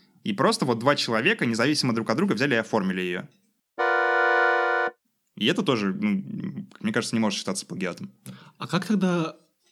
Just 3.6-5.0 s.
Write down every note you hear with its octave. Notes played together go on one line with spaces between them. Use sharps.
F4 A#4 B4 D5 F#5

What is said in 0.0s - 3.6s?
и просто вот два человека, независимо друг от друга, взяли и оформили ее.